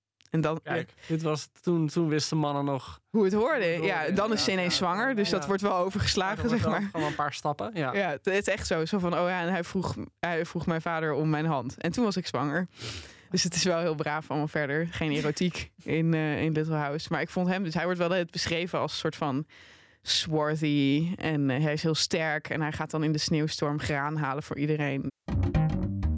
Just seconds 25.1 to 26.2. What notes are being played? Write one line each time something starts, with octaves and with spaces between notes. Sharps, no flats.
C2 F#2
C#4 F4
D#3 C4
F1 F#3
G2
D#2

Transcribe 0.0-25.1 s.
En dan, Kijk, dit was toen, toen wisten mannen nog. hoe het hoorde. Hoe het Ja, dan is ze ineens zwanger. Dus dat wordt wel overgeslagen, Er zeg maar. Gewoon een paar stappen. Ja. Ja, het is echt zo. Zo van, oh ja, en hij vroeg, hij vroeg mijn vader om mijn hand. En toen was ik zwanger. Dus het is wel heel braaf allemaal verder. Geen erotiek in, eh, in Little House. Maar ik vond hem, dus hij wordt wel het beschreven als een soort van swarthy. En eh, hij is heel sterk. En hij gaat dan in de sneeuwstorm graan halen voor iedereen.